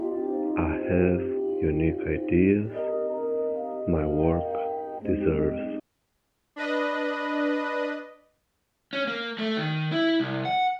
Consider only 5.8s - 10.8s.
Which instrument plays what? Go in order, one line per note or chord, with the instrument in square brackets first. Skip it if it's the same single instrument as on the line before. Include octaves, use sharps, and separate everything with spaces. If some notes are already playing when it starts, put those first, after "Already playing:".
[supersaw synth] D4 B4 D#5
[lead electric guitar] C#4
A#3
A3
D#3
E4
C2
F#5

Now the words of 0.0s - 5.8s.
I have unique ideas. My work deserves